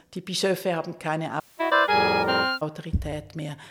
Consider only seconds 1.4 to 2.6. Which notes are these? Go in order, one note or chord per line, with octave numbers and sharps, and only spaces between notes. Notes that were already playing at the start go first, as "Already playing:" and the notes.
E4 F#4 D#5
E4 B4 C5 D5
F2 A2 G3 G#4 A#4 G#5
C4 F6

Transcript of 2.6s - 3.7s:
Autorität mehr.